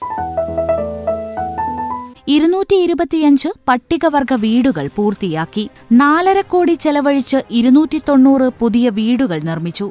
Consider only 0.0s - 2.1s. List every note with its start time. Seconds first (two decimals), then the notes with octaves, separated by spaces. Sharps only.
0.02 B5
0.10 A5
0.17 E2 F#5
0.37 E5
0.48 E2
0.58 E5
0.69 E5
0.78 A3 D5
1.07 A3 E5
1.37 E2 F#5
1.58 A5
1.67 B3
1.78 A5
1.90 B5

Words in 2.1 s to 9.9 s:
ഇരുന്നൂറ്റി ഇരുപത്തിയഞ്ച് പട്ടികവർഗ വീടുകൾ പൂർത്തിയാക്കി. നാലര കോടി ചെലവഴിച്ച് ഇരുന്നൂറ്റി തൊണ്ണൂറ് പുതിയ വീടുകൾ നിർമ്മിച്ചു.